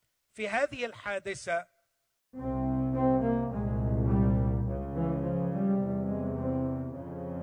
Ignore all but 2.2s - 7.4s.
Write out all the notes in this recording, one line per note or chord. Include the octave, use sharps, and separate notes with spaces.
C2 C3 C4
C4
A#3
C2 A#2 G#3
G3
C#2 C#3
E3
F3
G3
E2 C3
G#3
C4
F2 C#3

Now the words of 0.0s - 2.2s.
في هذه الحادثة